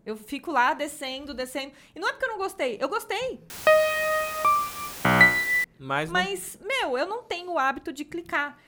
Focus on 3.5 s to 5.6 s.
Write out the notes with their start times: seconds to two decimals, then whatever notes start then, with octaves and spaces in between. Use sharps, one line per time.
3.67 D#5
4.45 D6
5.05 B1
5.21 B6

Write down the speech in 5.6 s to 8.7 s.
Mas, mas não... meu, eu não tenho o hábito de clicar.